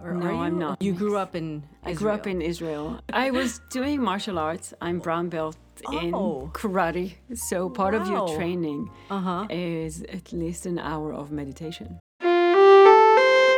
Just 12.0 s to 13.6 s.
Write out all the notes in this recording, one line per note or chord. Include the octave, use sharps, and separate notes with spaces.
F4
G4
A4
C5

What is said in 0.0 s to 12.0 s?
Or No, are you? I'm not. You grew up in. I grew up in Israel. I was doing martial arts. I'm brown belt Oh. in karate. So part of your training Uh-huh. is at least an hour of meditation.